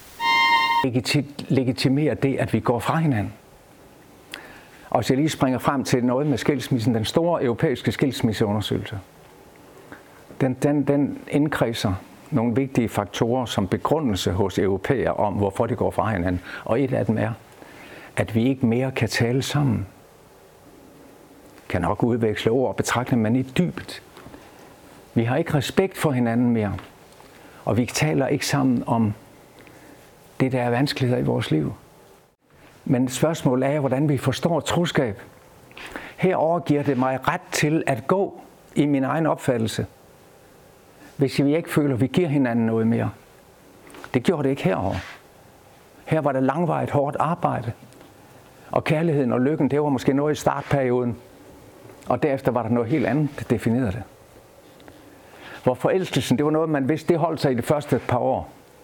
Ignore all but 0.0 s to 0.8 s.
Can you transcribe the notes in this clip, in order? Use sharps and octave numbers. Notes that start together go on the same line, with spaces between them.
A#5 C6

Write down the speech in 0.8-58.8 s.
legitimerer det, at vi går fra hinanden. Og hvis jeg lige springer frem til noget med skilsmissen, den store europæiske skilsmisseundersøgelse, den, den, den indkredser nogle vigtige faktorer som begrundelse hos europæer om, hvorfor de går fra hinanden. Og et af dem er, at vi ikke mere kan tale sammen. Kan nok udveksle ord og betragte, men i dybt. Vi har ikke respekt for hinanden mere. Og vi taler ikke sammen om det, der er vanskeligheder i vores liv. Men spørgsmålet er, hvordan vi forstår troskab. Herover giver det mig ret til at gå i min egen opfattelse, hvis vi ikke føler, at vi giver hinanden noget mere. Det gjorde det ikke herover. Her var det langvarigt hårdt arbejde. Og kærligheden og lykken, det var måske noget i startperioden. Og derefter var der noget helt andet, der definerede det. Hvor forelskelsen, det var noget, man vidste, det holdt sig i de første par år.